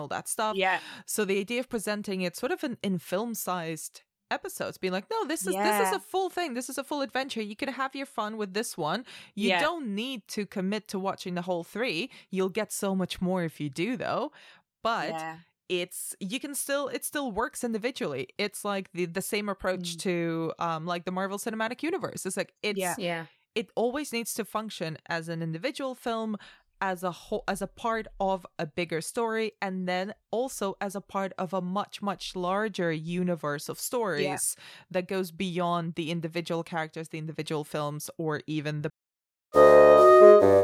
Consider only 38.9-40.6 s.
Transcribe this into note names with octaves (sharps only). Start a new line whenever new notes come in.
D2 C5 D#5
F#4
G#3
G2 D5